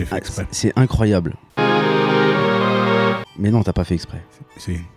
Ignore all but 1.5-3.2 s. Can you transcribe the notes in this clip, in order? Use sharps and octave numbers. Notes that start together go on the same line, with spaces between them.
C3 D#3 G#3 F4 G#4
G4 A#4
G4 A#4
A#2 G3 A#4 C#5
C5 D#5
A#4 C#5